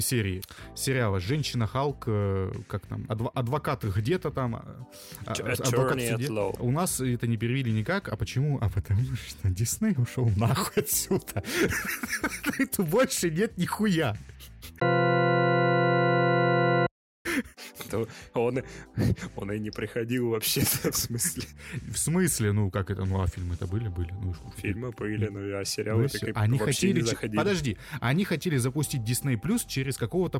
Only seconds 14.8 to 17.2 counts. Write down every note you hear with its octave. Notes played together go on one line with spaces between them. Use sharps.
C3 F3 F4 B4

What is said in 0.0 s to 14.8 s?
серии сериала «Женщина Халк», э, как там, адвокаты где-то там. Э, адвокат где У нас это не перевели никак. А почему? А потому что Дисней ушел нахуй отсюда. Это больше нет нихуя.